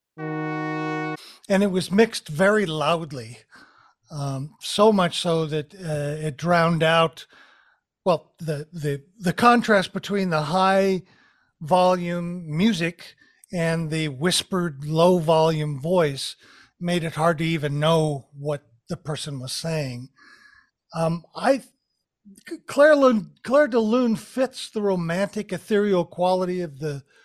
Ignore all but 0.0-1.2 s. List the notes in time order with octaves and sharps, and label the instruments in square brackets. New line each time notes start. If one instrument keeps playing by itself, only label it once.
[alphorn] D#3 [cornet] F#4